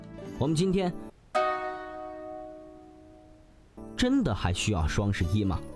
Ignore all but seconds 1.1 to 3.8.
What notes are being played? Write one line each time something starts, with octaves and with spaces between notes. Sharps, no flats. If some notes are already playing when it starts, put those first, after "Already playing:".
D#4 F#4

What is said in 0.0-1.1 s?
我们今天